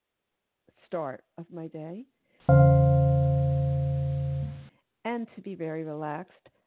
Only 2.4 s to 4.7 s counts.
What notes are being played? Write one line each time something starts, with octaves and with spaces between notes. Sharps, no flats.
E2 C#3 C5 F5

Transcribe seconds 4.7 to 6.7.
and to be very relaxed.